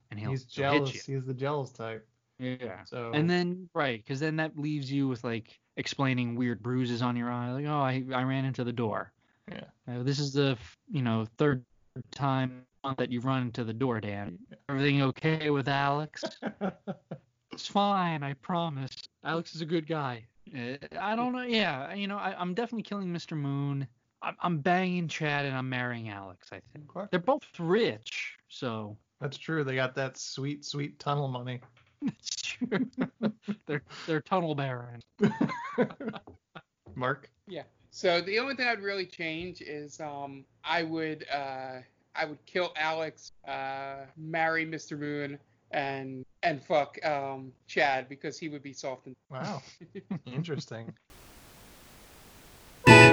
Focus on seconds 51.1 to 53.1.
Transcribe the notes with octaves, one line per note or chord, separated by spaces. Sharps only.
A#2 C#4 E4 G#4 B4 A5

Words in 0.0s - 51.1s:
and he'll, He's he'll hit jealous. He's the jealous type. Yeah. So. And then right, because then that leaves you with like explaining weird bruises on your eye, like oh I I ran into the door. Yeah. Uh, this is the you know third time that you've run into the door, Dan. Everything okay with Alex? It's fine, I promise. Alex is a good guy. Uh, I don't know. Yeah, you know, I, I'm definitely killing Mr. Moon. I'm, I'm banging Chad and I'm marrying Alex. I think Okay. they're both rich, so That's true. They got that sweet, sweet tunnel money. it's true. they're they're tunnel baron. Mark. Yeah. So the only thing I'd really change is um I would uh I would kill Alex, uh marry Mr. Moon and and fuck um Chad because he would be soft and Wow. Interesting.